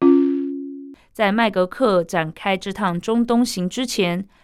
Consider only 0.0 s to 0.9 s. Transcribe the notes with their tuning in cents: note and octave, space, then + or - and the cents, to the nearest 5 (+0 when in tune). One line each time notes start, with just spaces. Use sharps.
C#4 +0 F4 +0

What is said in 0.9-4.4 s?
在麦格克展开这趟中东行之前，